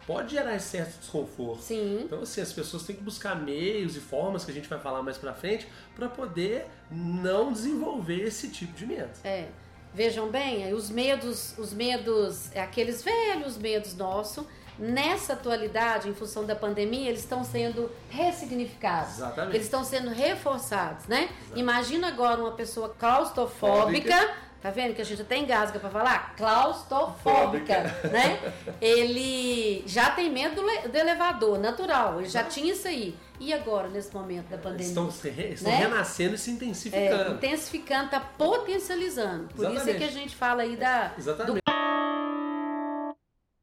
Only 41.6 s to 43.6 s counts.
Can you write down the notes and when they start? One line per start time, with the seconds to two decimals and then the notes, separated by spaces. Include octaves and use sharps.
41.68 D4 E4 C#5 D#5